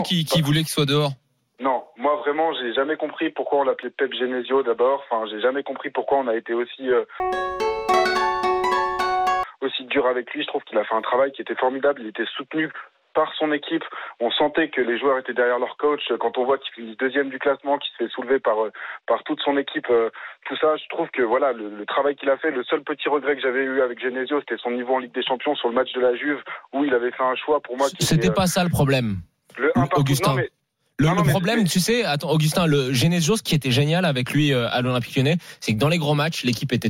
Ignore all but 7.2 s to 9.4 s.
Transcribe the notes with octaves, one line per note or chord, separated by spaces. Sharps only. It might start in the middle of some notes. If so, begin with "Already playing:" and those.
Already playing: F#4
C#5
A4
F#4 E5
F#5
C#5 A5
F#4
B5
C#5 A5
F#4 F#5
C#5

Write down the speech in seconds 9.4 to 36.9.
aussi dur avec lui. Je trouve qu'il a fait un travail qui était formidable. Il était soutenu par son équipe. On sentait que les joueurs étaient derrière leur coach. Quand on voit qu'il finit deuxième du classement, qu'il se fait soulever par euh, par toute son équipe, euh, tout ça, je trouve que voilà le, le travail qu'il a fait. Le seul petit regret que j'avais eu avec Genesio, c'était son niveau en Ligue des Champions sur le match de la Juve où il avait fait un choix pour moi. qui C'était était, euh, pas ça le problème. le un partout. Augustin. Non, mais Le, Non, non, le mais problème, tu sais, attends, Augustin, le Genesio, ce qui était génial avec lui euh, à l'Olympique Lyonnais, c'est que dans les gros matchs, l'équipe était